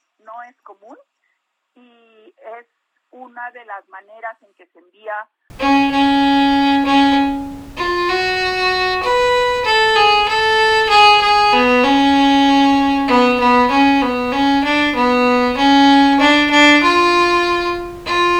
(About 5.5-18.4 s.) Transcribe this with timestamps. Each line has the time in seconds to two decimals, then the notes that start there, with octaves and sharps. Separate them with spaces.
5.60 C#4
5.91 C#4
6.86 C#4
7.78 F4
8.09 F#4
9.03 B4
9.65 A4
9.96 G#4
10.28 A4
10.90 G#4
11.21 G#4
11.53 B3
11.84 C#4
13.08 B3
13.40 B3
13.71 C#4
14.02 B3
14.32 C#4
14.64 D4
14.96 B3
15.57 C#4
16.20 D4
16.50 D4
16.83 F4
18.07 F4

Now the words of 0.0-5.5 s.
no es común y es una de las maneras en que se envía